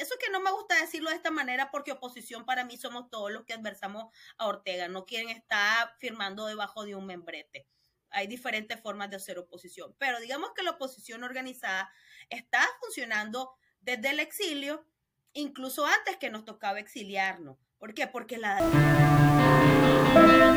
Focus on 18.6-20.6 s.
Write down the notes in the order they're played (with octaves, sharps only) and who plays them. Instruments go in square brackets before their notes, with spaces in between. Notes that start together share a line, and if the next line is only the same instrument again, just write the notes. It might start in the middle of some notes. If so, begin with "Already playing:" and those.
Already playing: [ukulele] E4 E5
[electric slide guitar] D3
D3
D3
C4
D3
C4
C4
[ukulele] E4 E5
[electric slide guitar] C4